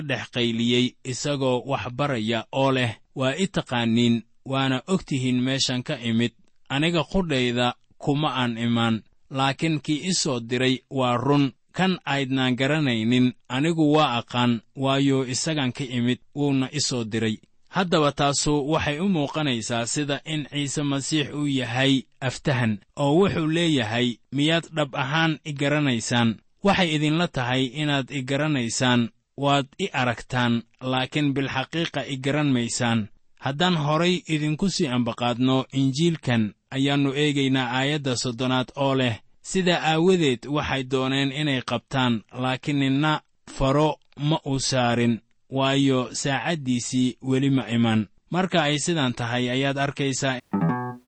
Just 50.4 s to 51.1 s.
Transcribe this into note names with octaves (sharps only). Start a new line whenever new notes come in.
G2
E2
B2